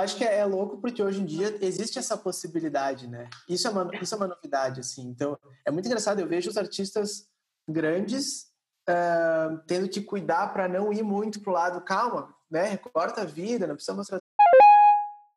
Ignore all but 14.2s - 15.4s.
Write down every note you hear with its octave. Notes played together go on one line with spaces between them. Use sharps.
G#5
F5
C5
G#5